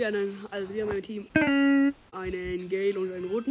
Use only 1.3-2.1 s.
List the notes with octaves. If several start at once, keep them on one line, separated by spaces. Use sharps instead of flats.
D#4
D4
C#4